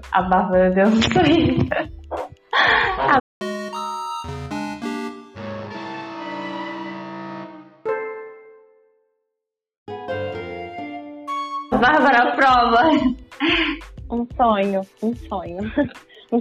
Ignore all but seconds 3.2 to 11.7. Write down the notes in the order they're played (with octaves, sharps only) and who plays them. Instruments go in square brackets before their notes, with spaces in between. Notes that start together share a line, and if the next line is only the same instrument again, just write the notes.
[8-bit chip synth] G#3 F#4 D#5
A#5 D#6 E6
E2 C#3
G#3 D4 G#5
A#3 D4 G4
[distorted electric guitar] G#2 A#3 [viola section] G#3 C#5
[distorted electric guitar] E4 A#4 [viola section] A5
[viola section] D4 D#4 B5
D#4
[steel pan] A4 C5
[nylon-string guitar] B3 G#4
[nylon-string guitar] G2 D3 C5 [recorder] F5
[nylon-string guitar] F2 A#4
D4
[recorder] C#6